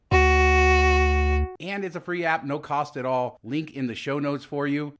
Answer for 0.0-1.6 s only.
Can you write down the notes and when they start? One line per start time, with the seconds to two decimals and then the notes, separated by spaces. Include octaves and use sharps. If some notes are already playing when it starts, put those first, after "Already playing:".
0.12 D2 F#4